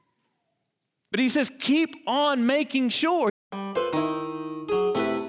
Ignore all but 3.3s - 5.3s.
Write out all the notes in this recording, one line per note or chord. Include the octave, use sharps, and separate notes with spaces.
G3
F4 A4 B4 C5
D#3 D#4 E4
F#3 G#4
C3 A3 E4 B4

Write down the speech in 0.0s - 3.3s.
But he says, keep on making sure.